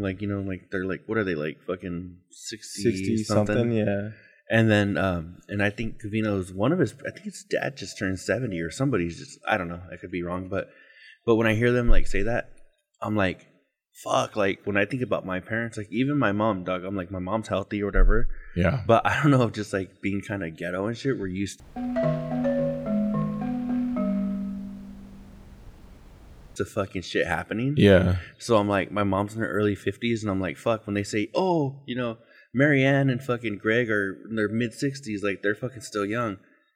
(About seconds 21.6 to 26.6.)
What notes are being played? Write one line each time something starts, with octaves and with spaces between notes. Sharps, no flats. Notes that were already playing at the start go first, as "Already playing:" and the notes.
B3
E5
D#3 D#5
B3
C#5
D#3
G#3
D#3
B3
B3
G3